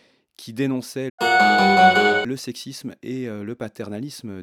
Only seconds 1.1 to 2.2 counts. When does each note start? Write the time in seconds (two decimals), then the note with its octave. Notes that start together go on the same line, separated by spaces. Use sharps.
1.21 A#2 A#3 F#5
1.40 G#2 G#3
1.59 G2 G3
1.77 F#2 F#3
1.96 G#2 G#3